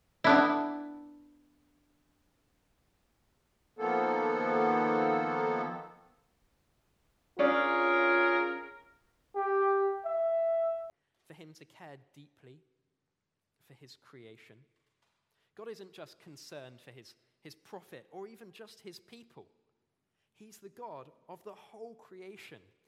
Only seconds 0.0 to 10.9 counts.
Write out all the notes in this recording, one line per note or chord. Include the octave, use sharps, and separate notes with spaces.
B3 D4 E4
D#3 F3 A#3 B3 A4
C#4 D4 F4 G#4 A#4 C#5 D5
G4
E5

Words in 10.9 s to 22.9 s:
for him to care deeply for his creation? God isn't just concerned for his, his prophet or even just his people. He's the God of the whole creation